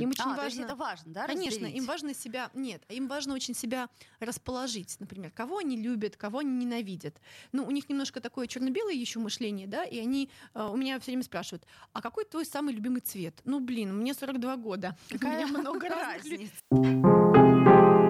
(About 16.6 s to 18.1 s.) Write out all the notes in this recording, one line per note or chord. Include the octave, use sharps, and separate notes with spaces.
C3
F3 G#3
C3 G#4
F3 G#3 G4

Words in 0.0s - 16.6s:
Им очень а, важно, то есть это важно, да? Конечно, разделить? им важно себя. Нет, им важно очень себя расположить. Например, кого они любят, кого они ненавидят. Ну, у них немножко такое черно-белое еще мышление, да, и они uh, у меня все время спрашивают: а какой твой самый любимый цвет? Ну, блин, мне 42 года. Какая у меня много разных.